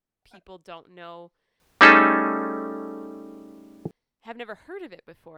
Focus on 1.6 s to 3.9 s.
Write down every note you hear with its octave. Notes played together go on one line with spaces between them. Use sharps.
G3 A3 C#4 D#4 G#4 A4